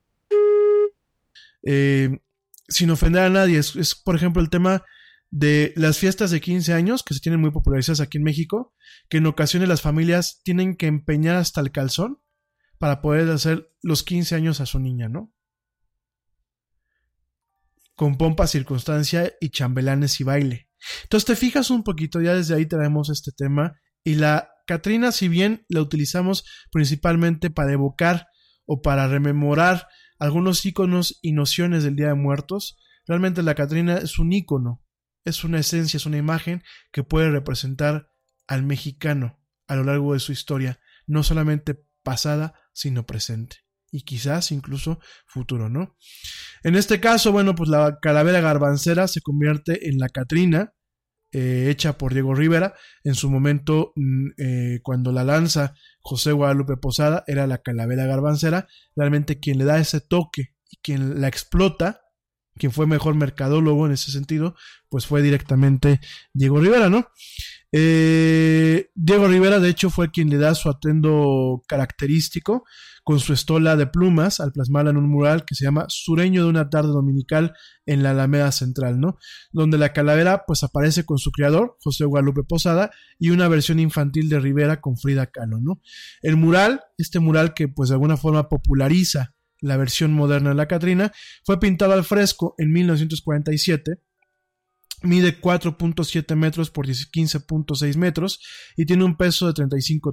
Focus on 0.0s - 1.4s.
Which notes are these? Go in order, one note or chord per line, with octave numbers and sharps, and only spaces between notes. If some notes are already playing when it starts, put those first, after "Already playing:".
G#4